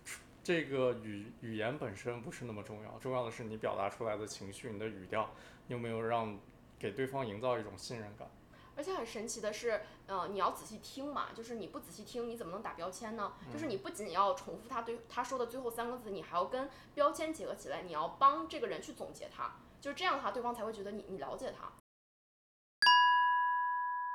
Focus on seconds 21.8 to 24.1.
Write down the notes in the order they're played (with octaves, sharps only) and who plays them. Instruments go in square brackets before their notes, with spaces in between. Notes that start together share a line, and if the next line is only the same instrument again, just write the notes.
[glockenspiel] B5 G#6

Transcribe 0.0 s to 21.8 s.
这个语语言本身不是那么重要，重要的是你表达出来的情绪、你的语调，你有没有让给对方营造一种信任感。而且很神奇的是，呃，你要仔细听嘛，就是你不仔细听，你怎么能打标签呢？就是你不仅要重复他对他说的最后三个字，你还要跟标签结合起来，你要帮这个人去总结他，就是这样的话，对方才会觉得你你了解他。